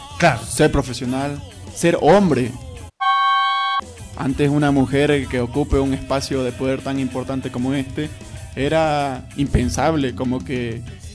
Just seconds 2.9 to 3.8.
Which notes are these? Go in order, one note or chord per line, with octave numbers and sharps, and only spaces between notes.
G5 C#6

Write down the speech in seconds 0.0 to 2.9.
Claro. ser profesional, ser hombre.